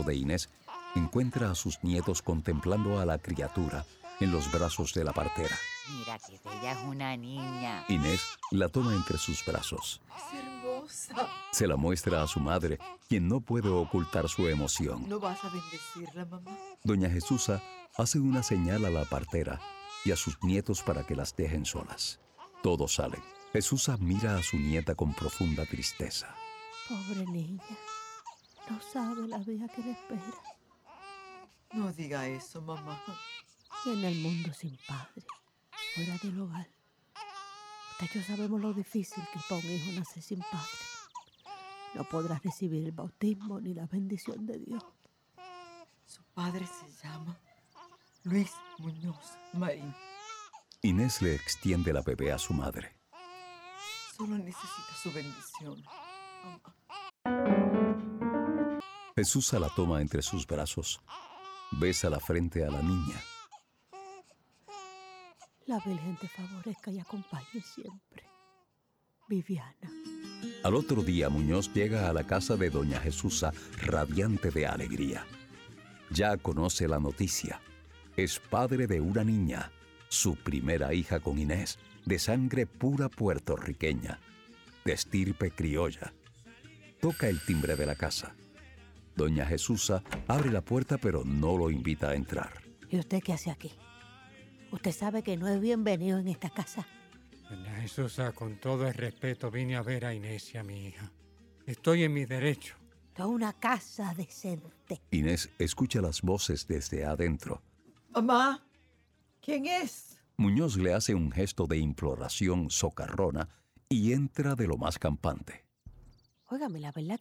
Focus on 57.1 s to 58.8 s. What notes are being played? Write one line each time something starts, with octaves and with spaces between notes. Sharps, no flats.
B3
C#4
G#3
G3
G#3
A3
A#3
D4
D#4
D4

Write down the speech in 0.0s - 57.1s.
de Inés, encuentra a sus nietos contemplando a la criatura en los brazos de la partera. Mira que ella es una niña. Inés la toma entre sus brazos. Es hermosa. Se la muestra a su madre, quien no puede ocultar su emoción. ¿No vas a bendecirla, mamá? Doña Jesusa hace una señal a la partera y a sus nietos para que las dejen solas. Todos salen. Jesusa mira a su nieta con profunda tristeza. Pobre niña. No sabe la vida que le espera. No diga eso, mamá. Y en el mundo sin padre, fuera del hogar. Usted y yo sabemos lo difícil que es para un hijo nacer sin padre. No podrá recibir el bautismo ni la bendición de Dios. Su padre se llama Luis Muñoz Marín. Inés le extiende la bebé a su madre. Solo necesita su bendición. Mamá.